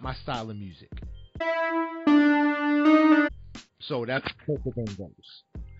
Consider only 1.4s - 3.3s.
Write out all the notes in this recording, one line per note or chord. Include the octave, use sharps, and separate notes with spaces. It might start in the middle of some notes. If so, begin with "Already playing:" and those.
Already playing: E4
D4
D#4
D4